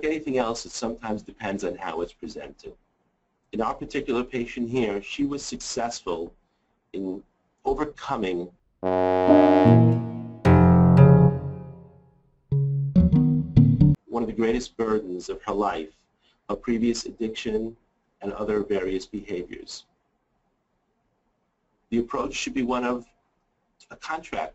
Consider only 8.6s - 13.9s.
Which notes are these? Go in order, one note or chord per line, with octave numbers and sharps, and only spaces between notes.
F#2
D4 D#5
A#2 E3
F1
C#3
C#3
D#2 F3 F#3
D#3 B3
A2 D3 A#3 C4
E1 D3 F#3 D4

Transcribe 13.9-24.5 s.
one of the greatest burdens of her life, a previous addiction and other various behaviors. The approach should be one of a contract